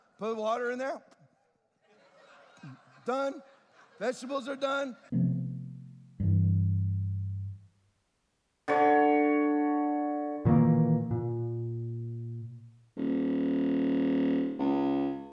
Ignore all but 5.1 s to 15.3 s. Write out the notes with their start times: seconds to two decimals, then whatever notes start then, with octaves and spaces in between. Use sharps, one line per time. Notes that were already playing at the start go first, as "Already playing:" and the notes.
5.12 C3 F3 A3 B3
6.20 G2 E3
8.68 D3 C#5
10.45 A#2 D#3 E3 A#3
11.11 A#2
12.97 D#1
14.59 C#2